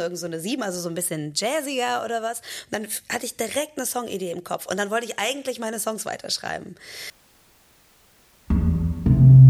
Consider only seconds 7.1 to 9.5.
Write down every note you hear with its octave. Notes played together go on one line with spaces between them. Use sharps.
E2
C3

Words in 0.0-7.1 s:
irgend so Sieben, also so ein bisschen jazziger oder was. Und dann hatte ich direkt eine Songidee im Kopf und dann wollte ich eigentlich meine Songs weiterschreiben.